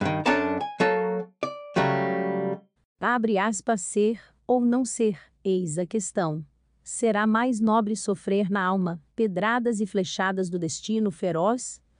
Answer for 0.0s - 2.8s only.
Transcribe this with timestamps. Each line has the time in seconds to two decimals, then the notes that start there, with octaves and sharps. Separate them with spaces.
0.01 G2 D#3
0.26 F#2 D4 A4 C#5 A5 A#5
0.61 G#5
0.80 F#3 A#3 A4 C#5
1.43 D5
1.76 C#3 F#3 G3 A3